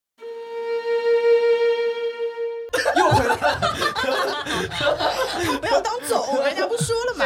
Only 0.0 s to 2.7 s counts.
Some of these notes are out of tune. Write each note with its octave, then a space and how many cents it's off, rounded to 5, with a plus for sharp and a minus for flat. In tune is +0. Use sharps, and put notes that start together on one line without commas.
A#4 -10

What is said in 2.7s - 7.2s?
又回来了。不要当总，人家不说了嘛。